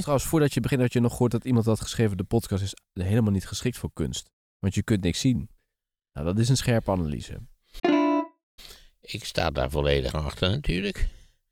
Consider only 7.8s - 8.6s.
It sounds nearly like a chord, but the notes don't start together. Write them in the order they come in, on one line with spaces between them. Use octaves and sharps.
F4 D4 E4